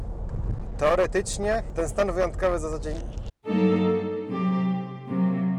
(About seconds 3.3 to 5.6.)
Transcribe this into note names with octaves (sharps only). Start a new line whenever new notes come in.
G2 F#3 A#3 D#4 A4
C3 F#3 C4 G4
C3 F#3 A#3